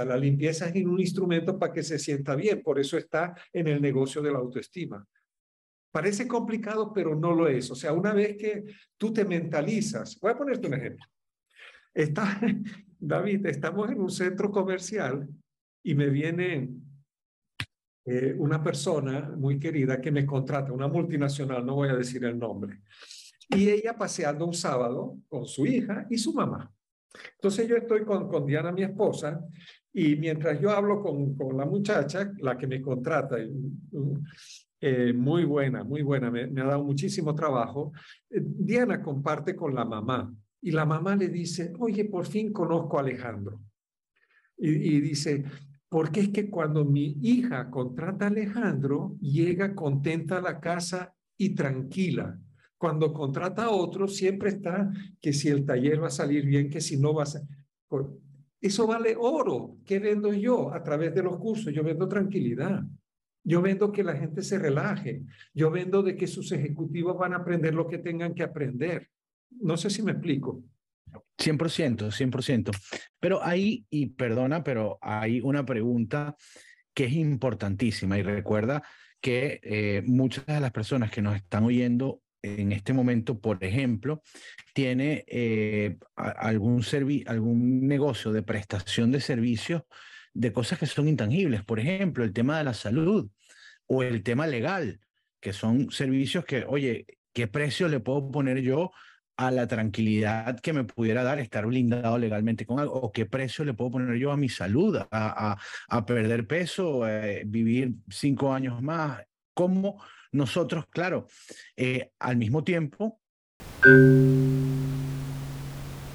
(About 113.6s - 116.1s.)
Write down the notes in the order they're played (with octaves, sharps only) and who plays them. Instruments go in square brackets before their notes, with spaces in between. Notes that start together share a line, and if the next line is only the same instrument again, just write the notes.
[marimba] C#3 C4 G4 F#6 G6